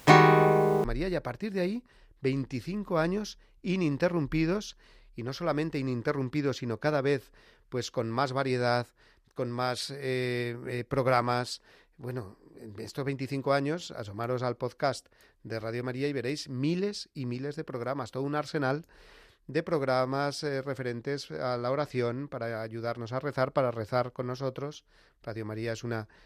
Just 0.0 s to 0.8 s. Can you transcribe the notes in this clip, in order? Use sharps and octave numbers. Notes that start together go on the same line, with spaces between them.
D#3 G3 G#3 F#4